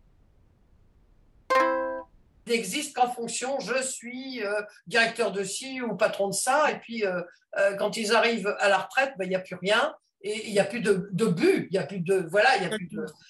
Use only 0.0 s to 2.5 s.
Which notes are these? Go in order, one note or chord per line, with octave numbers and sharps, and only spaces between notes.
C4 E4 C5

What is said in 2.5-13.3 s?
n'existe qu'en fonction, je suis euh, directeur de ci ou patron de ça, et puis euh, quand ils arrivent à la retraite, ben, il n'y a plus rien, et il n'y a plus de, de but, il n'y a plus de, voilà, il a plus de,